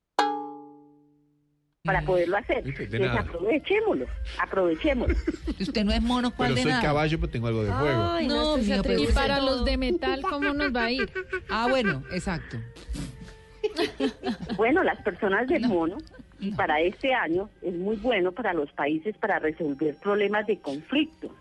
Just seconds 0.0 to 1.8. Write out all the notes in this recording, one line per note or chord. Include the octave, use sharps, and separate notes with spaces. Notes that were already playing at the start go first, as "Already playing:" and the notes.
D3 G#4